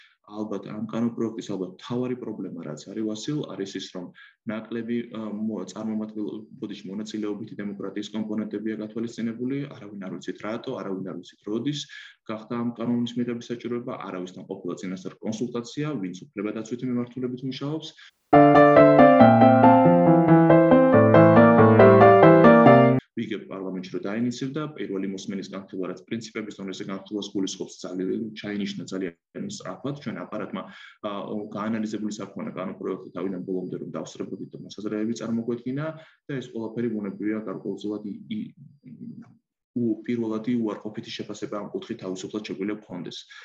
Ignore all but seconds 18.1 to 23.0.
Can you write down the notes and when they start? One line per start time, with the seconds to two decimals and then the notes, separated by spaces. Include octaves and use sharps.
18.33 D3 D5 F5
18.54 D3 D5 F5
18.76 D3 C5 E5
18.98 C4 D5 F5
19.20 A#2 E5 G5
19.41 C4 E5 G5
19.63 C4 F5 A5
19.85 F3
20.06 E3
20.28 E3
20.50 E3 C5 E5
20.71 C4 C5
20.93 A2 D5
21.14 E3 C5 E5
21.36 A#3 D5
21.58 A2
21.79 G3 C5 E5
22.01 G3 D5 F5
22.22 E3 C5 E5
22.44 A#3 D5
22.66 C3 D5 F5